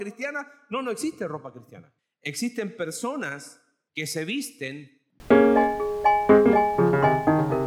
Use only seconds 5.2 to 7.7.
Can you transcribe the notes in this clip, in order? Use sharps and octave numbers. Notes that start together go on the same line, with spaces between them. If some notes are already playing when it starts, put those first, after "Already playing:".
A#3 C#4 G#4
D#5 G#5 C6
G#4
D#5 G#5 C6
G#3 C4 G#4
G3 A#3
D#5 G#5 C6
C#3 F3 G#4
C#3
C3 D#3 D#5 G#5 C6
D#3 D#4
C#3
C3 A#4